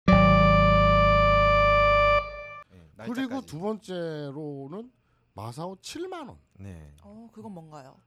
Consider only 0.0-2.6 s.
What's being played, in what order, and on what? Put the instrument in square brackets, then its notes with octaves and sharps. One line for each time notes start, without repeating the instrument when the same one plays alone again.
[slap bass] G#1 F#3 [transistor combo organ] D5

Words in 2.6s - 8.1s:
예, 네. 그리고. 두 번째로는 마사오 7만 원. 네. 어 그건 뭔가요?